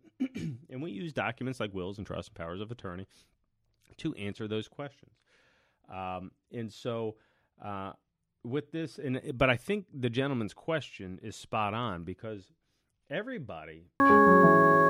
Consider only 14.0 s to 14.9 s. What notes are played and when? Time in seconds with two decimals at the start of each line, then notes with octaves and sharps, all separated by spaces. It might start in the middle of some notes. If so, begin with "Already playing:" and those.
Already playing: C#4 C#5
14.09 G#3
14.26 F#3
14.43 E3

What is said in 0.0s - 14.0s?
and we use documents like wills and trusts and powers of attorney to answer those questions. Um, and so uh, with this, and but I think the gentleman's question is spot on because everybody